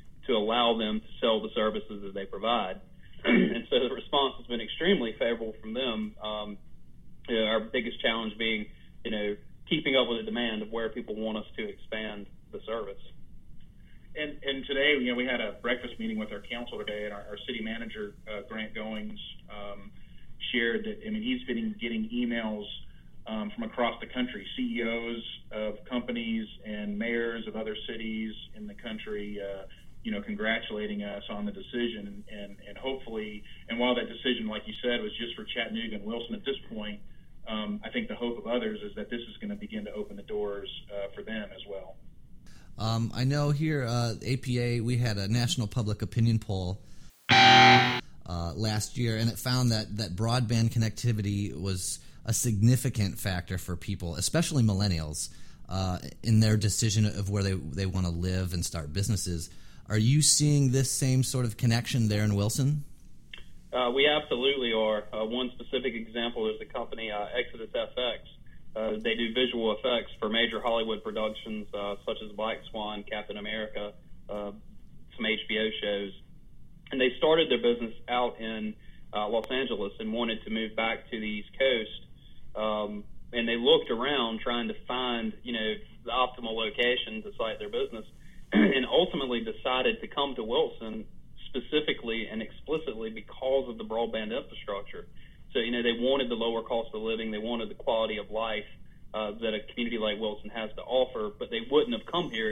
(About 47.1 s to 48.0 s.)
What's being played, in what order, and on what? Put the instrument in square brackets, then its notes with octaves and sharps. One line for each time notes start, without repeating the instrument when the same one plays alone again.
[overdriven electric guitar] B2 G5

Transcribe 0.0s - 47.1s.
to allow them to sell the services that they provide. and so the response has been extremely favorable from them. Um, you know, our biggest challenge being, you know, keeping up with the demand of where people want us to expand the service. And, and today, you know, we had a breakfast meeting with our council today, and our, our city manager, uh, Grant Goings, um, shared that, I mean, he's been getting emails um, from across the country, CEOs of companies and mayors of other cities in the country, uh, you know, congratulating us on the decision, and, and, hopefully, and while that decision, like you said, was just for Chattanooga and Wilson at this point, um, I think the hope of others is that this is going to begin to open the doors uh, for them as well. Um, I know here, uh, APA, we had a national public opinion poll